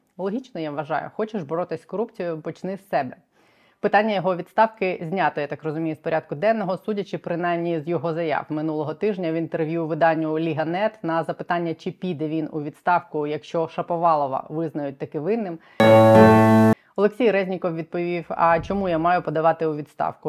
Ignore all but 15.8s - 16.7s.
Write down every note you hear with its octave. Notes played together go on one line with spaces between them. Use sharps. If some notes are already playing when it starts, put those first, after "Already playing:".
Already playing: A2 C#5
A3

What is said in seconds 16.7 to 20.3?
Олексій Резніков відповів: А чому я маю подавати у відставку?